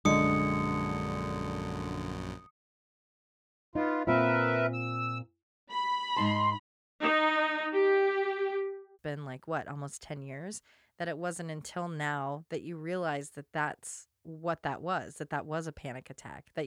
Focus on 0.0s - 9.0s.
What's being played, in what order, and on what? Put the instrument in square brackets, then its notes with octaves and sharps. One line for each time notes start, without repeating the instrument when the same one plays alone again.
[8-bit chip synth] A#1 F#2 [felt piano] D3 [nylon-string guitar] G#3 [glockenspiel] D#6 C#7
[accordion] B3 F4 [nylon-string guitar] D#4
[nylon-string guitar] A#2 C4 F4 [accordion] A#4 B4 E5
[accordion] E6
[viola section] B5
[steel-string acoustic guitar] G#2 D#4 A5 [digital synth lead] C6
[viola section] D#4
G4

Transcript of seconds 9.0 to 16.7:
been like what, almost 10 years, that it wasn't until now that you realized that that's what that was, that that was a panic attack, that